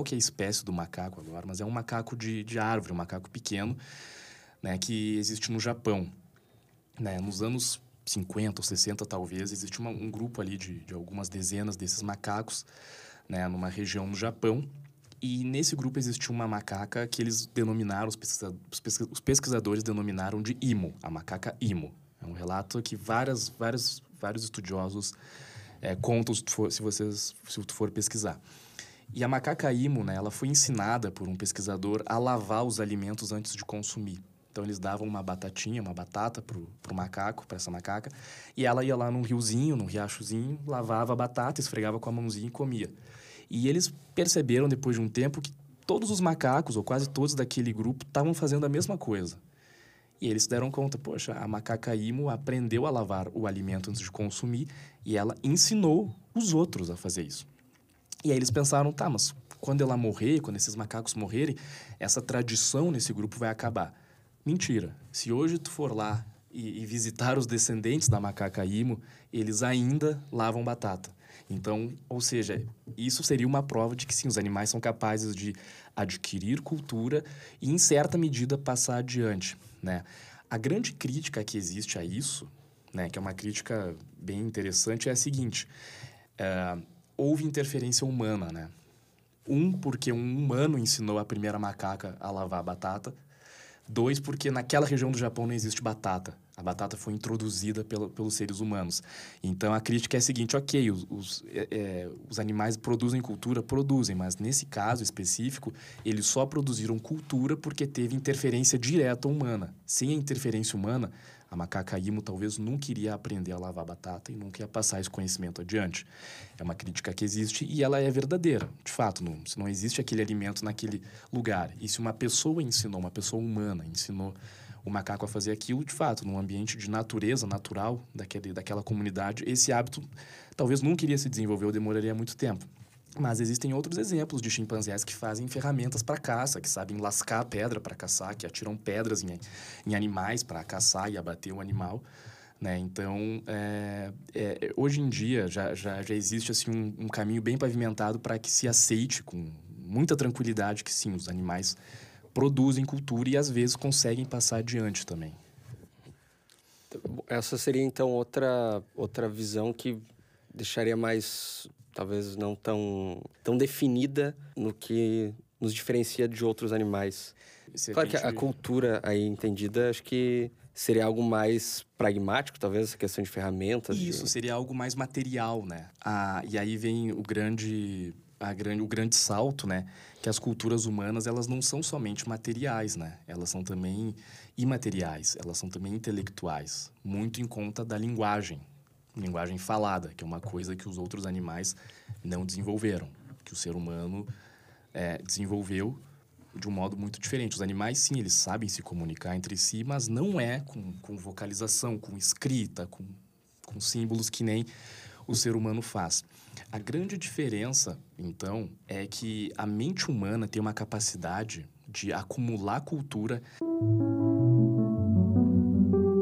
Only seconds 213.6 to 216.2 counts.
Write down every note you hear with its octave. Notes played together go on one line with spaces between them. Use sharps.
E4
A2
C#4
E4
B2
A3
A3
G2
F#3
B3
F#2
G3
G4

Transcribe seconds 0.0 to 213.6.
que é a espécie do macaco agora, mas é um macaco de, de árvore, um macaco pequeno, né, que existe no Japão. Né, nos anos 50 ou 60 talvez, existe uma, um grupo ali de, de algumas dezenas desses macacos né, numa região no Japão. E nesse grupo existiu uma macaca que eles denominaram, os, pesquisa, os pesquisadores denominaram de Imo, a macaca Imo. É um relato que várias, vários, vários estudiosos é, contam se, for, se, vocês, se tu for pesquisar. E a macaca Imo, né, ela foi ensinada por um pesquisador a lavar os alimentos antes de consumir. Então eles davam uma batatinha, uma batata pro, pro macaco, para essa macaca, e ela ia lá num riozinho, num riachozinho, lavava a batata, esfregava com a mãozinha e comia. E eles perceberam depois de um tempo que todos os macacos, ou quase todos daquele grupo, estavam fazendo a mesma coisa. E eles deram conta, poxa, a macaca Imo aprendeu a lavar o alimento antes de consumir e ela ensinou os outros a fazer isso. E aí eles pensaram, tá, mas quando ela morrer, quando esses macacos morrerem, essa tradição nesse grupo vai acabar. Mentira. Se hoje tu for lá e, e, visitar os descendentes da macaca imo, eles ainda lavam batata. Então, ou seja, isso seria uma prova de que sim, os animais são capazes de adquirir cultura e, em certa medida, passar adiante, né? A grande crítica que existe a isso, né, que é uma crítica bem interessante, é a seguinte: é, houve interferência humana, né? Um, porque um humano ensinou a primeira macaca a lavar batata. Dois, porque naquela região do Japão não existe batata. A batata foi introduzida pelo, pelos seres humanos. Então a crítica é a seguinte: ok, os, os, é, é, os animais produzem cultura? Produzem, mas nesse caso específico, eles só produziram cultura porque teve interferência direta humana. Sem a interferência humana, a macaca imo talvez nunca iria aprender a lavar batata e nunca ia passar esse conhecimento adiante. É uma crítica que existe e ela é verdadeira. De fato, não, se não existe aquele alimento naquele lugar. E se uma pessoa ensinou, uma pessoa humana ensinou o macaco a fazer aquilo, de fato, num ambiente de natureza natural daquele, daquela comunidade, esse hábito talvez nunca iria se desenvolver ou demoraria muito tempo. Mas existem outros exemplos de chimpanzés que fazem ferramentas para caça, que sabem lascar pedra para caçar, que atiram pedras em, em animais para caçar e abater o animal. Né? Então, é, é, hoje em dia já, já, já existe assim, um, um caminho bem pavimentado para que se aceite com muita tranquilidade que sim, os animais produzem cultura e às vezes conseguem passar adiante também. Essa seria então outra, outra visão que deixaria mais, talvez não tão, tão definida no que nos diferencia de outros animais. claro que a cultura aí entendida, acho que seria algo mais pragmático, talvez, essa questão de ferramentas. Isso, de... seria algo mais material, né? Ah, e aí vem o grande, grande, o grande salto, né? Que as culturas humanas, elas não são somente materiais, né? Elas são também imateriais, elas são também intelectuais, muito em conta da linguagem, linguagem falada, que é uma coisa que os outros animais não desenvolveram, que o ser humano é, desenvolveu de um modo muito diferente. Os animais, sim, eles sabem se comunicar entre si, mas não é com, com vocalização, com escrita, com, com símbolos que nem o ser humano faz. A grande diferença, então, é que a mente humana tem uma capacidade de acumular cultura